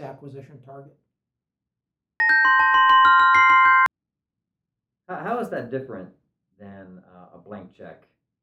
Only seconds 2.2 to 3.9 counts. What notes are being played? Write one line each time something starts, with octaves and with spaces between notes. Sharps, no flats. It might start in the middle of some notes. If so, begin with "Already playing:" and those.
Already playing: A5 A#6
G6
C6
A5
C6
C6
F6
F6
C6 C7
C6
G6